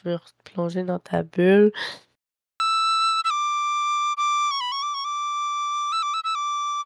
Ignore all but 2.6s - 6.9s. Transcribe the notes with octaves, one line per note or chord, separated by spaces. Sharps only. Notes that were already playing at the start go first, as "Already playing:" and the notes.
Already playing: E6
E6
D6
D6
C#6
B5
C#6
D6
C#6
D6
E6
D6
E6
E6
D6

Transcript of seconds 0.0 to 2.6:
tu veux replonger dans ta bulle.